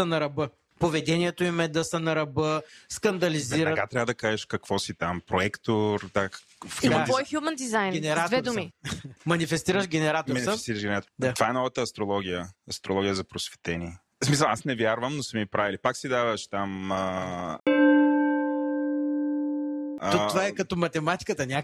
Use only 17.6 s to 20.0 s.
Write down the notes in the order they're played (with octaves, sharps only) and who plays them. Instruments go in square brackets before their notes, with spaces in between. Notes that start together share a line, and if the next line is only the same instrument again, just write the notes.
[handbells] D4 C5